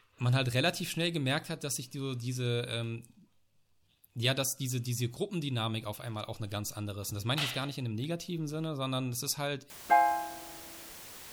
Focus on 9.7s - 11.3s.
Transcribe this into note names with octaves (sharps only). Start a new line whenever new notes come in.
E4 C5 F5 G#5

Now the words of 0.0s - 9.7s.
man halt relativ schnell gemerkt hat, dass sich die, diese ähm, ja, dass diese, diese Gruppendynamik auf einmal auch eine ganz andere ist. Und das meine ich jetzt gar nicht in einem negativen Sinne, sondern es ist halt,